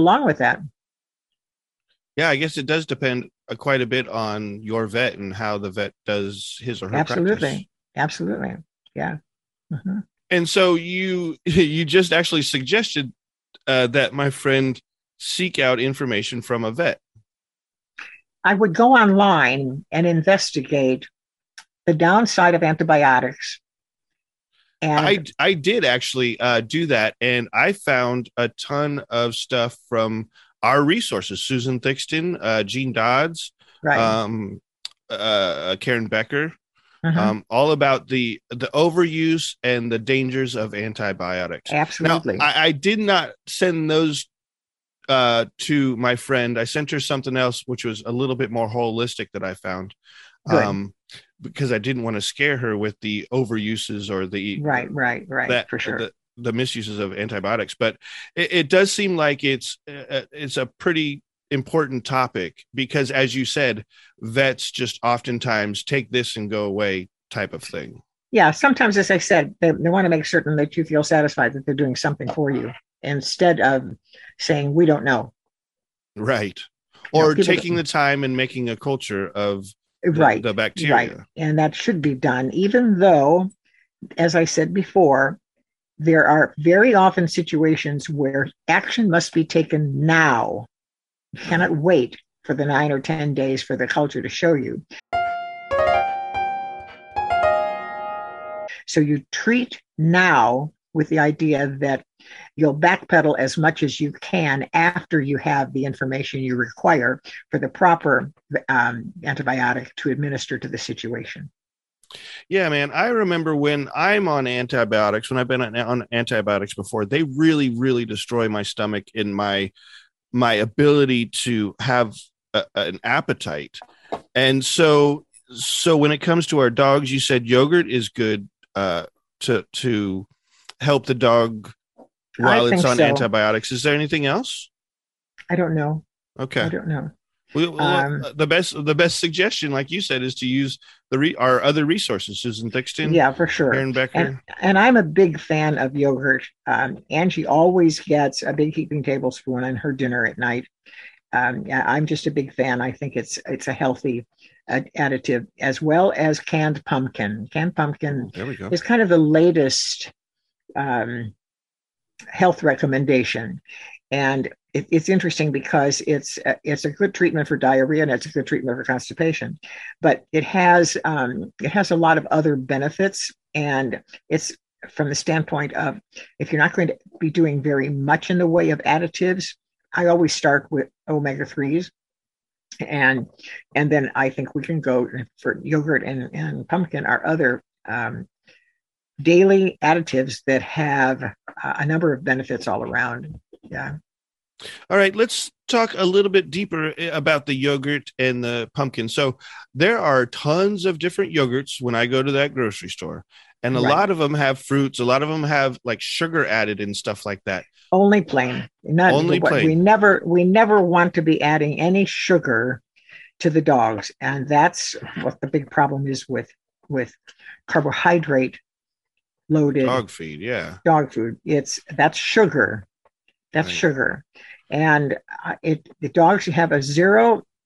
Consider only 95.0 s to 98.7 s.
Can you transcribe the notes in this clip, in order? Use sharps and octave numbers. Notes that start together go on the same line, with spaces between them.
F5
C#5
D#5
F5
G5
G5
G#5
F5
D#5